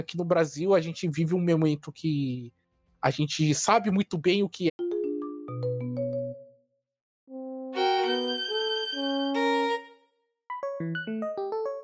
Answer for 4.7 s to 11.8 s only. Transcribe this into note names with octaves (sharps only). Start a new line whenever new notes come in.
F4
G#4
D4
D6
B2
B4
B3
C#5
C#5
C4
F#4 A#4 G5
B3 G6
A4
C#4
A#4
B5
C#5
E3
F#6
A3
D#5
G4
A4
C#5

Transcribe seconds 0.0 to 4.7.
aqui no Brasil, a gente vive um momento que a gente sabe muito bem o que